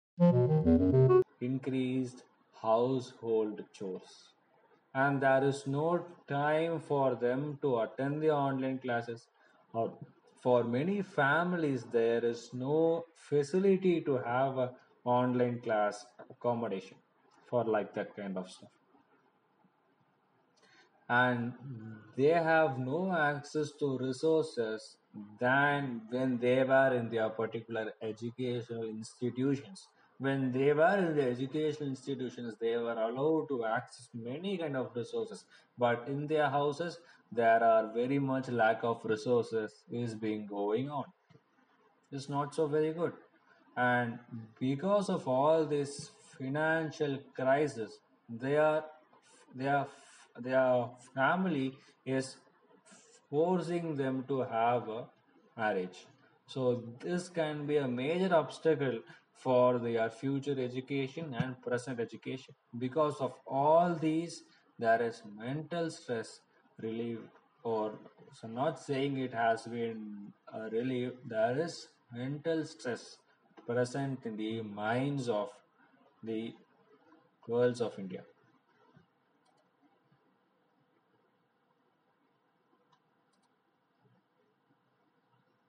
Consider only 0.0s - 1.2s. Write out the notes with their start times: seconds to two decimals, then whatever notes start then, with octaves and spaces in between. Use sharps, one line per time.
0.20 F3
0.32 B2
0.48 D#3
0.65 E2
0.78 F#2
0.92 C3
1.09 F#4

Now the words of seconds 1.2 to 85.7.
increased household chores. And there is no time for them to attend the online classes. Or for many families there is no facility to have a online class accommodation for like that kind of stuff and they have no access to resources than when they were in their particular educational institutions. When they were in the educational institutions they were allowed to access many kind of resources. But in their houses there are very much lack of resources is being going on. It's not so very good. And because of all this financial crisis they are they are their family is forcing them to have a marriage. So this can be a major obstacle for their future education and present education. Because of all these, there is mental stress relieved, or so not saying it has been relieved. There is mental stress present in the minds of the girls of India.